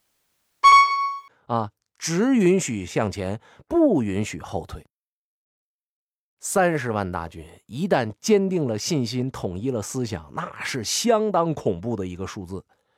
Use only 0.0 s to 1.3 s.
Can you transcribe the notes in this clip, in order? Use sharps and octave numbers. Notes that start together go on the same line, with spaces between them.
C#6